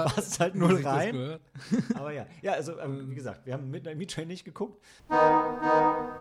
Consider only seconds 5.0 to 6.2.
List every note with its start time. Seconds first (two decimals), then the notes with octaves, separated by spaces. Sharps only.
5.10 D#3 B3 D#4
5.61 D#3 B3 D#4